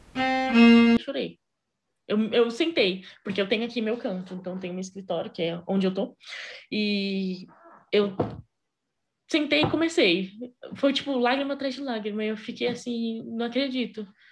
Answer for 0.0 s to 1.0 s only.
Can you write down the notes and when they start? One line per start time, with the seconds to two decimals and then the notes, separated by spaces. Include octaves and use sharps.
0.15 C4
0.52 A#3